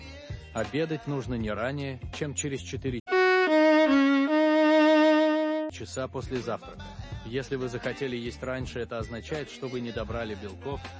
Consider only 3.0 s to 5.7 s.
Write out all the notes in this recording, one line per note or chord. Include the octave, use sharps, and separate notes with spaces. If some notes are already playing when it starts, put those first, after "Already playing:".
F#4
D#4
C#4
D#4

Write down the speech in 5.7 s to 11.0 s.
часа после завтрака. Если вы захотели есть раньше, это означает, что вы не добрали белков,